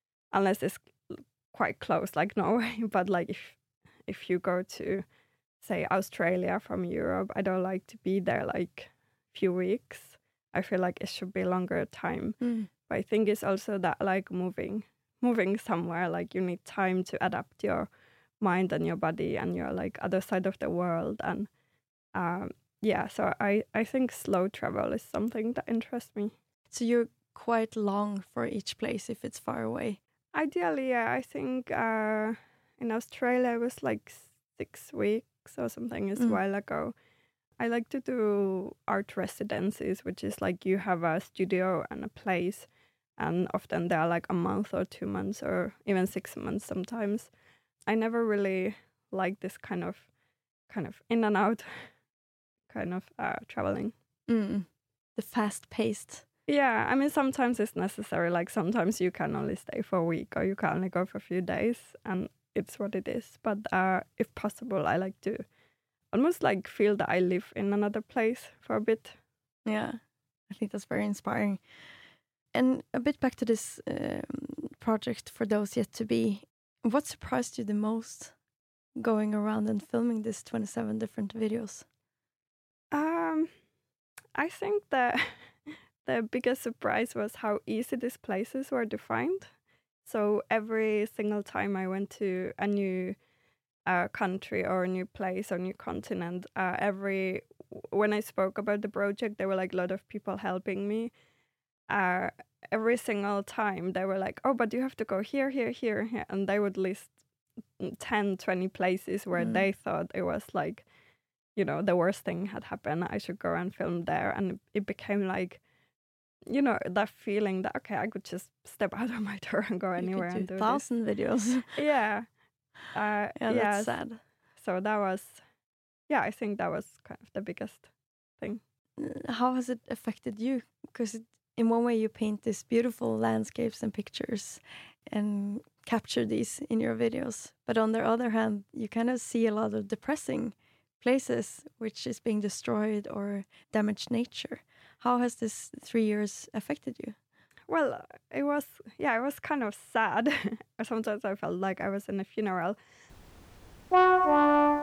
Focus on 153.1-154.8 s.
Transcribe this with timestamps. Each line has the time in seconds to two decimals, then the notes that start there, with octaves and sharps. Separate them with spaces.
153.92 F#4
154.26 D4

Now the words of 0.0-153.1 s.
unless it's quite close, like Norway. But like if if you go to, say, Australia from Europe, I don't like to be there like few weeks I feel like it should be longer time. Mm. But I think it's also that like moving, moving somewhere, like you need time to adapt your mind and your body and your like other side of the world. And um, yeah, so I, I think slow travel is something that interests me. So you're quite long for each place if it's far away? Ideally, yeah. I think uh, in Australia it was like six weeks or something. It's mm. a while ago. I like to do art residencies, which is like you have a studio and a place, and often they are like a month or two months or even six months sometimes. I never really like this kind of kind of in and out kind of uh, traveling. Mm. The fast paced. Yeah, I mean sometimes it's necessary. Like sometimes you can only stay for a week or you can only go for a few days, and it's what it is. But uh, if possible, I like to almost like feel that I live in another place for a bit. Yeah, I think that's very inspiring. And a bit back to this um, project for those yet to be. What surprised you the most going around and filming these 27 different videos? Um, I think that the biggest surprise was how easy these places were to find. So every single time I went to a new a country or a new place or new continent, uh, every when I spoke about the project, there were like a lot of people helping me. Uh, every single time they were like, "Oh, but you have to go here, here, here,", here. and they would list 10, 20 places where mm. they thought it was like, you know, the worst thing had happened. I should go and film there, and it became like you know that feeling that okay i could just step out of my door and go anywhere do and do thousand this. videos yeah uh, yeah, that's sad. So that was, yeah, I think that was kind of the biggest thing. Uh, how has it affected you? Because in one way, you paint these beautiful landscapes and pictures and capture these in your videos. But on the other hand, you kind of see a lot of depressing places which is being destroyed or damaged nature. How has this three years affected you? Well, it was yeah, it was kind of sad. Sometimes I felt like I was in a funeral.